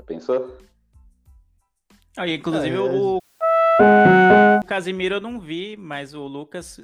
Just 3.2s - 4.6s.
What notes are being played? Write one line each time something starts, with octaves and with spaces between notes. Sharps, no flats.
E5
G#3 F#5
F#3
G#3